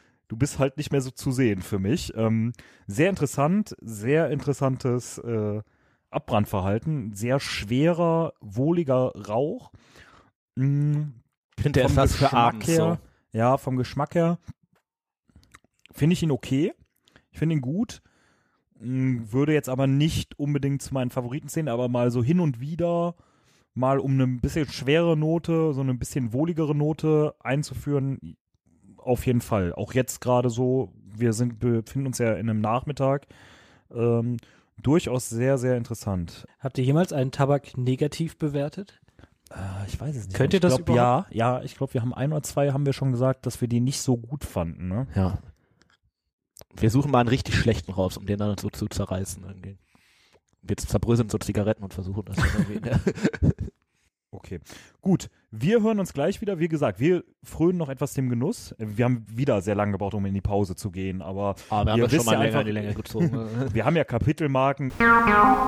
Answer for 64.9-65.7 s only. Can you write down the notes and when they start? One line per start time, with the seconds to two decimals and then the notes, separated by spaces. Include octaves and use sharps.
65.00 A#3
65.27 G#3
65.44 C4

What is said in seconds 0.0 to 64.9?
du bist halt nicht mehr so zu sehen für mich. Ähm, sehr interessant, sehr interessantes äh, Abbrandverhalten, sehr schwerer, wohliger Rauch. Der vom ist was für Geschmack abends her, so. Ja, vom Geschmack her finde ich ihn okay. Ich finde ihn gut. Mm, Würde jetzt aber nicht unbedingt zu meinen Favoriten zählen, aber mal so hin und wieder mal um eine bisschen schwere Note, so eine bisschen wohligere Note einzuführen, auf jeden Fall. Auch jetzt gerade so, wir sind, befinden uns ja in einem Nachmittag, ähm, durchaus sehr, sehr interessant. Habt ihr jemals einen Tabak negativ bewertet? Äh, ich weiß es nicht. Könnt ihr ich das glaub, Ja, ja, ich glaube, wir haben ein oder zwei, haben wir schon gesagt, dass wir die nicht so gut fanden. Ne? Ja. Wir suchen mal einen richtig schlechten raus, um den dann so zu zerreißen. Irgendwie. Wir zerbröseln so Zigaretten und versuchen das? Okay, gut. Wir hören uns gleich wieder. Wie gesagt, wir frönen noch etwas dem Genuss. Wir haben wieder sehr lange gebraucht, um in die Pause zu gehen, aber Aber wir haben schon mal ja länger einfach- in die Länge gezogen. wir haben ja Kapitelmarken.